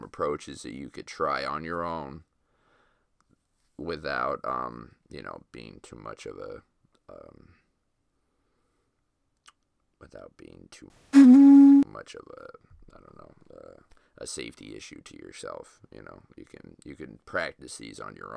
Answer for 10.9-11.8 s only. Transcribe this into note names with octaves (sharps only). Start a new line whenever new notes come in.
C#4
B3
C#4